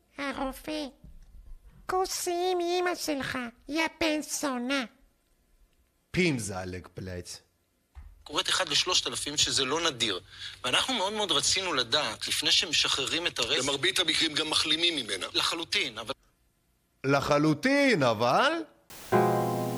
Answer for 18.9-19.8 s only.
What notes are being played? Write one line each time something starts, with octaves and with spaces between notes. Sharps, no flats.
B2 F3 G#3 C4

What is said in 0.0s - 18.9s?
הרופא, כוסי עם אמא שלך, יא בן זונה. פימזלג פלץ. קורית אחד לשלושת אלפים שזה לא נדיר. ואנחנו מאוד מאוד רצינו לדעת, לפני שמשחררים את הרצף... במרבית המקרים גם מחלימים ממנה. לחלוטין, אבל... לחלוטין, אבל...